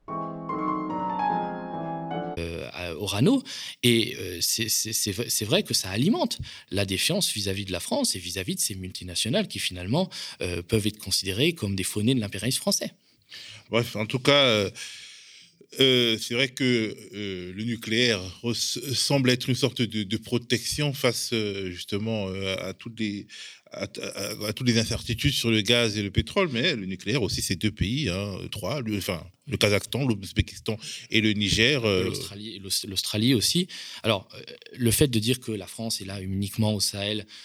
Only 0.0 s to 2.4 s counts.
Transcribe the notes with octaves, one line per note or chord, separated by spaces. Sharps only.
E3 G#3 C4 C#6
D#3 F#3 A3 C4 C6
C#6
C6
B2 F#3 B3 D4 A#5
A#5
A5
G#5
F3 G#3 C4
E3 G3 C4
F3 A3 D4 F#5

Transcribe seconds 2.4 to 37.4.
Orano. Et c'est vrai que ça alimente la défiance vis-à-vis de la France et vis-à-vis de ces multinationales qui finalement euh, peuvent être considérées comme des faunées de l'impérialisme français. Bref, en tout cas, euh, euh, c'est vrai que le nucléaire semble être une sorte de, protection face justement à toutes les à, toutes les incertitudes sur le gaz et le pétrole, mais le nucléaire aussi, c'est deux pays, hein, trois, le, enfin le Kazakhstan, l'Ouzbékistan et le Niger. Euh, L'Australie aussi. Alors, euh, le fait de dire que la France est là uniquement au Sahel